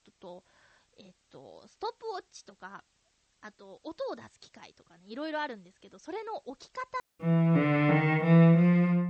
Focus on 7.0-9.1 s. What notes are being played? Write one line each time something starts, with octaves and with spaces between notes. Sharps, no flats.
E3
D3
D#3
E3
F3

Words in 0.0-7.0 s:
と、えっと、ストップウォッチとか、あと、音を出す機械とかね、いろいろあるんですけど、それの置き方